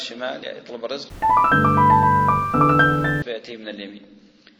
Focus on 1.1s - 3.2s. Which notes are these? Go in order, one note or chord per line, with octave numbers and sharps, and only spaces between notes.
A5
B5
D6
E6
G2 D3 A3 G6
D6
B5
A5
B5
D6
E2 D3 B3 E6
D6
E6
G6
A6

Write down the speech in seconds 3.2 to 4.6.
فيأتيه من اليمين.